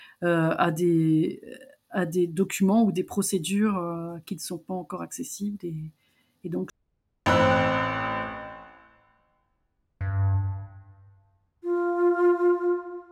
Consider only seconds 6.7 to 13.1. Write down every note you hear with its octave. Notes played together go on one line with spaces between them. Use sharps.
A1 C4 B5 E6 F#6
G2
F4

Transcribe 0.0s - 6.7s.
à des à des documents ou des procédures qui ne sont pas encore accessibles. Et, et donc,